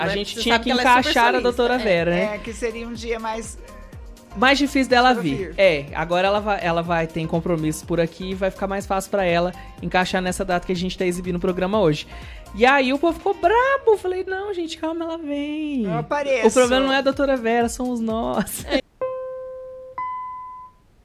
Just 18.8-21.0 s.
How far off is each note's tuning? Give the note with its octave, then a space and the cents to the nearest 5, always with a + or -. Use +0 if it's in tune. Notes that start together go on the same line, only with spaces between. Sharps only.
C5 -20
B5 +35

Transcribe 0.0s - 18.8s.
a né? gente tinha que encaixar a doutora Vera, né? É, que seria um dia mais mais difícil dela vir. É, agora ela vai, ela vai ter compromisso por aqui e vai ficar mais fácil para ela encaixar nessa data que a gente tá exibindo o programa hoje. E aí o povo ficou brabo. Falei, não, gente, calma, ela vem. Eu apareço. O problema não é a doutora Vera, somos nós.